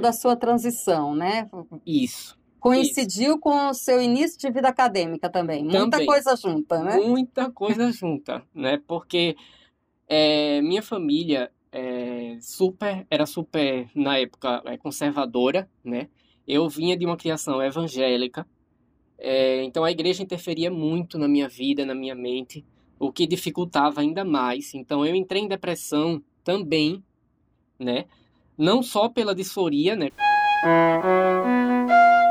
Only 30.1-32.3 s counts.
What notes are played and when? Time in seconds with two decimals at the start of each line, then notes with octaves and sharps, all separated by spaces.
30.20 G#5
30.64 E3
31.04 F#3
31.43 B3
31.89 F5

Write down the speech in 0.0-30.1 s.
da sua transição, né? Isso. Coincidiu isso. com o seu início de vida acadêmica também. Muita também. coisa junta, né? Muita coisa junta, né? Porque é, minha família é, super, era super, na época, é, conservadora, né? Eu vinha de uma criação evangélica, é, então a igreja interferia muito na minha vida, na minha mente, o que dificultava ainda mais. Então eu entrei em depressão também, né? Não só pela disforia, né?